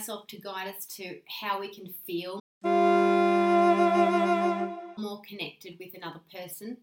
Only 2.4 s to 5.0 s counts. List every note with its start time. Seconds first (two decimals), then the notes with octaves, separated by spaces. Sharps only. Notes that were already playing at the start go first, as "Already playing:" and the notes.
2.64 G3 F4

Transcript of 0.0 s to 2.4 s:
self to guide us to how we can feel